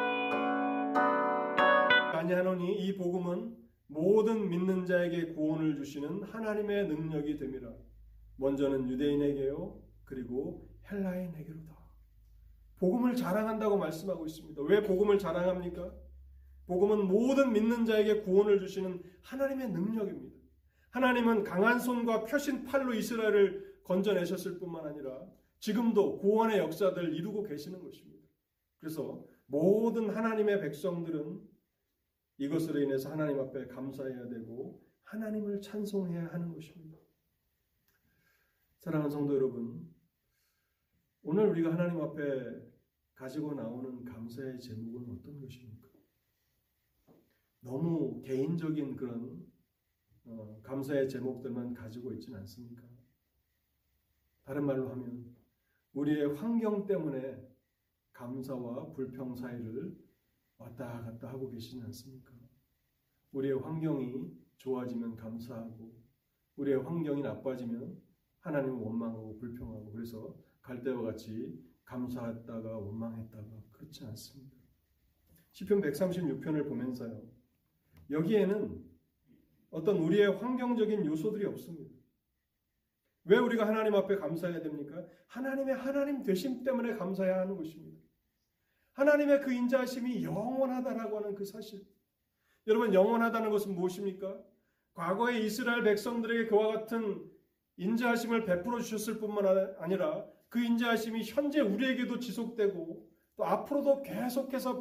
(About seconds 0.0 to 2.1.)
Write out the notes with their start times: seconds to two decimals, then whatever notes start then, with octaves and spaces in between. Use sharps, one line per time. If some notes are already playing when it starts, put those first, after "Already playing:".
Already playing: D3 A3 C#4 F#4 B4
0.31 D3 A3 C#4 F#4
0.95 F#3 B3 D4 F#4
1.58 F#3 B3 D4 F#4 C#5
1.90 B4